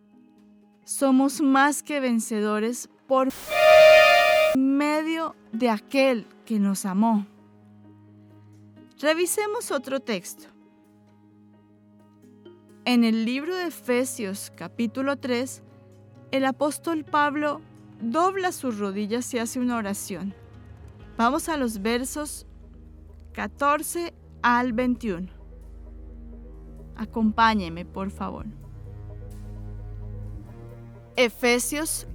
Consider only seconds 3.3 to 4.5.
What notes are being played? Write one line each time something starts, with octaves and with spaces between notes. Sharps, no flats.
D5 D#5 F5